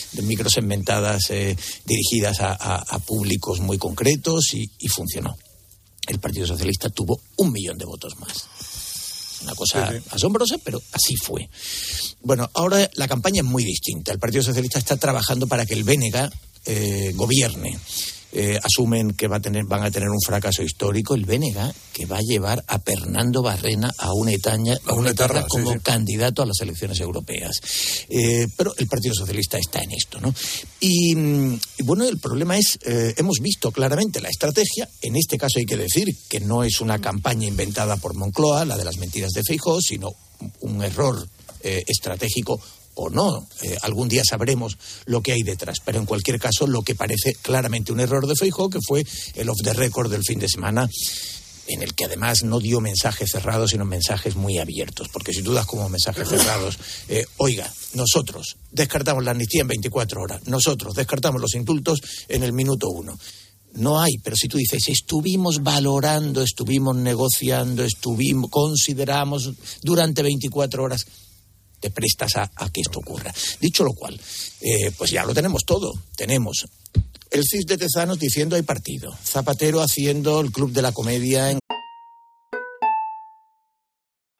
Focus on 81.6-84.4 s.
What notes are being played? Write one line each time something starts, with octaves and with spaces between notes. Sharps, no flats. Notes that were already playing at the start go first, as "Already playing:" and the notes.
A#5
B4
A5